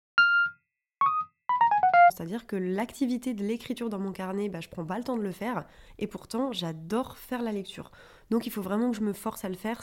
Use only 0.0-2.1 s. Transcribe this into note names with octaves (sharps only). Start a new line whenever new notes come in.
F6
C#6
D#6
B5
A#5
G#5
F#5
F5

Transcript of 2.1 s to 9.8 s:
C'est-à-dire que l'activité de l'écriture dans mon carnet, bah, je prends pas le temps de le faire, et pourtant j'adore faire la lecture. Donc il faut vraiment que je me force à le faire.